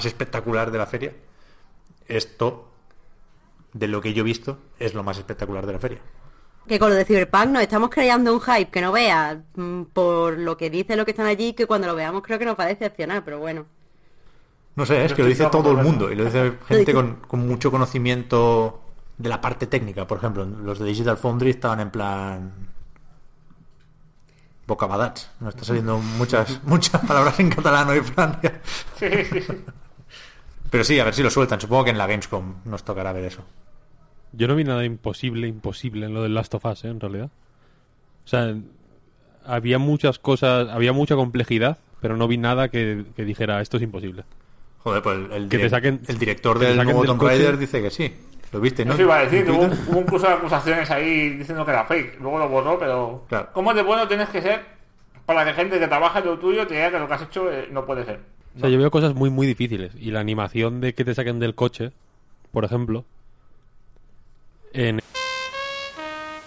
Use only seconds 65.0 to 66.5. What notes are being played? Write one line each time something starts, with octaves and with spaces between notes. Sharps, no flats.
C5
C#5
D#4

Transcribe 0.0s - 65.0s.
espectacular de la feria, esto, de lo que yo he visto, es lo más espectacular de la feria. Que con lo de Cyberpunk nos estamos creando un hype que no veas mm, por lo que dice lo que están allí, que cuando lo veamos creo que nos va a decepcionar, pero bueno. No sé, es Yo que lo dice todo el mundo y lo dice gente con, con mucho conocimiento de la parte técnica. Por ejemplo, los de Digital Foundry estaban en plan bocabadats. No está saliendo muchas muchas palabras en catalán hoy, Fran. Pero sí, a ver si lo sueltan. Supongo que en la Gamescom nos tocará ver eso. Yo no vi nada imposible, imposible en lo del Last of Us, ¿eh? en realidad. O sea, había muchas cosas, había mucha complejidad pero no vi nada que, que dijera esto es imposible. Joder, pues el, el Que te direc- saquen- el director que te del nuevo Tomb. Raider dice que sí. Lo viste, ¿no? Eso iba a decir, hubo, hubo un curso de acusaciones ahí diciendo que era fake. Luego lo borró, pero. Claro. ¿Cómo de bueno tienes que ser para que gente que trabaja en lo tuyo te diga que lo que has hecho eh, no puede ser? O sea, yo veo cosas muy, muy difíciles. Y la animación de que te saquen del coche, por ejemplo, en